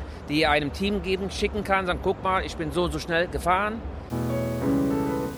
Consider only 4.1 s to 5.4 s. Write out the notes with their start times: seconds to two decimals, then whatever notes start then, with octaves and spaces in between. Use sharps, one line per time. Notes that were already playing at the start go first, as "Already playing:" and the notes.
Already playing: E2 B2 A3
4.30 C#5
4.61 C#2 C#3 E3 G3 C#4
4.91 A4
5.07 B4
5.22 B3